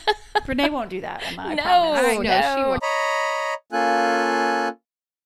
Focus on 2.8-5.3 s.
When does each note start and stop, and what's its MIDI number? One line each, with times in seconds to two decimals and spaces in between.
2.82 3.54 73
2.82 3.54 75
2.82 3.54 82
2.82 3.54 83
3.72 4.68 58
3.72 4.68 61
3.72 4.68 65
3.72 4.68 69
3.72 4.68 80
3.72 4.68 90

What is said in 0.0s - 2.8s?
Renee won't do that. Emma, I no, promise. I know no, she won't.